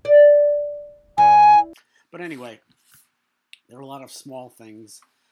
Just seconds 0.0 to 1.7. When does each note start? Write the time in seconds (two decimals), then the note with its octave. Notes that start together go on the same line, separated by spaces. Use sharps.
0.05 D5
1.18 E2 G#5